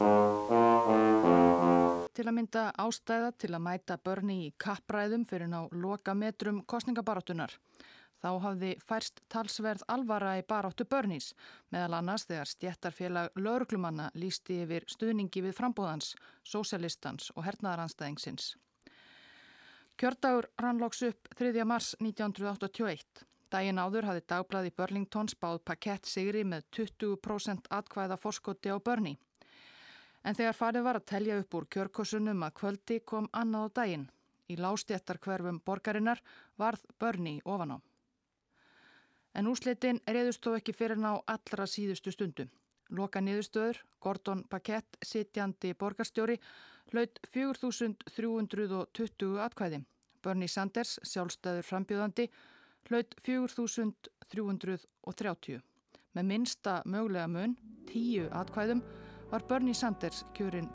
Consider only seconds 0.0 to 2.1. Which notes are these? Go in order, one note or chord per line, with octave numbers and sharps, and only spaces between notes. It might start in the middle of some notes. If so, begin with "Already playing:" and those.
Already playing: G#2
A#2
A2
F2
F2